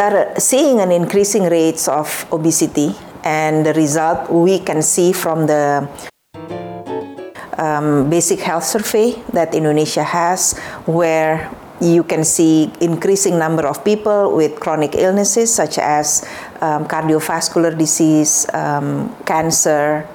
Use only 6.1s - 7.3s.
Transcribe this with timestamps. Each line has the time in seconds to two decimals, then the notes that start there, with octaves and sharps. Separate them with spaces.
6.34 D#3 E3
6.48 D2 A2 F3 F4 F#4 D5
6.86 B2 C#4 D#4 F#4 A4
7.01 C#4
7.17 E4 F#4 C#5 D5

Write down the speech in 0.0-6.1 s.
are seeing an increasing rates of obesity and the result we can see from the